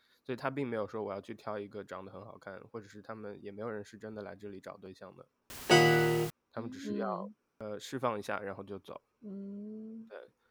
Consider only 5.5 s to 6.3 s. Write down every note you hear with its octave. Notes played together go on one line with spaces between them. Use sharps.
D#2 A#2 F#5 B5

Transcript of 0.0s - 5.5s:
所以他并没有说我要去挑一个长得很好看，或者是他们也没有人是真的来这里找对象的，